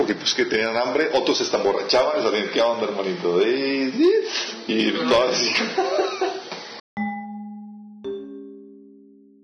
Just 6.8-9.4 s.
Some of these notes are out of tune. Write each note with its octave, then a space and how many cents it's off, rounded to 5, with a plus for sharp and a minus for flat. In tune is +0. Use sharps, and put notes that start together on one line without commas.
G#3 +20 G#5 -40
C#4 +0 G4 +25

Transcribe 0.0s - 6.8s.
porque pues que tenían hambre, otros se emborrachaban y salían, ¿qué onda hermanito? Eh, eh", Y todo así.